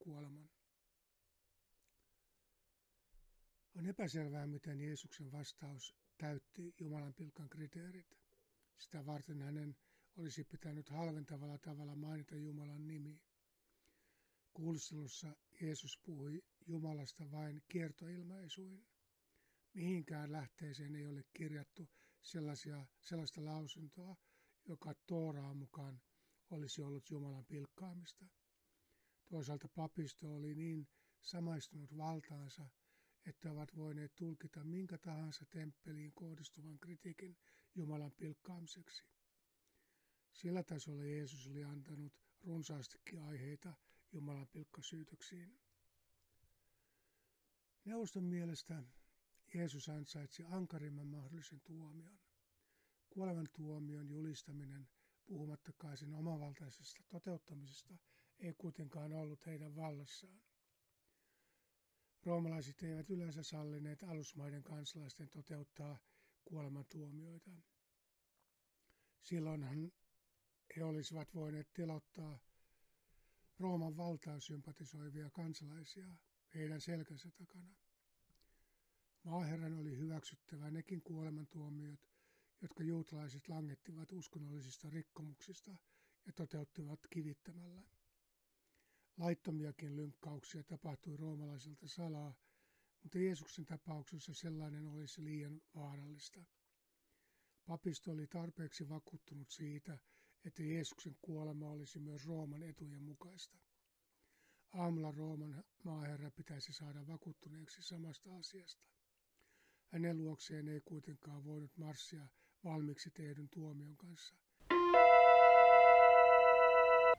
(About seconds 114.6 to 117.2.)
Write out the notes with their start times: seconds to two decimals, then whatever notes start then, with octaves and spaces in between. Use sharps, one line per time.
114.71 F4
114.94 B4 E5 F5